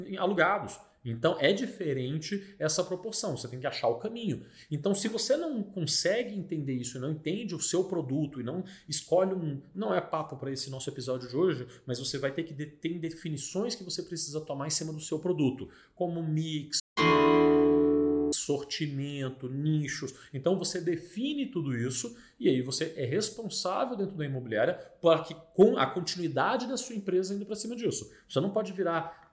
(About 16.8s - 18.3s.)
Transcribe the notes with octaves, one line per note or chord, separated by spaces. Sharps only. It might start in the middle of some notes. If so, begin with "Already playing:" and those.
E2 D3 E4 F#4 C6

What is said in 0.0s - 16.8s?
alugados. Então é diferente essa proporção. Você tem que achar o caminho. Então, se você não consegue entender isso, não entende o seu produto e não escolhe um. Não é papo para esse nosso episódio de hoje, mas você vai ter que de- ter definições que você precisa tomar em cima do seu produto, como mix,